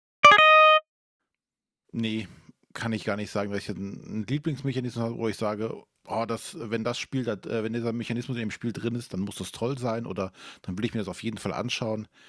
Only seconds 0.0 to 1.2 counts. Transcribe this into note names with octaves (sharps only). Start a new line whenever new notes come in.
D5
G#4
D#5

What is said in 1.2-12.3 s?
nee, kann ich gar nicht sagen, dass ich einen Lieblingsmechanismus habe, wo ich sage, oh, das, wenn das Spiel, da- äh, wenn dieser Mechanismus in dem Spiel drin ist, dann muss das toll sein oder dann will ich mir das auf jeden Fall anschauen.